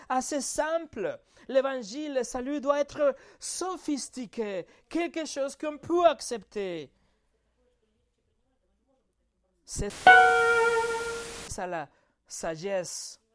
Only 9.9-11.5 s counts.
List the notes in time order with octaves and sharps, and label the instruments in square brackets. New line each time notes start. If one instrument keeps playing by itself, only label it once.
[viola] A#4 [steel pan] F#5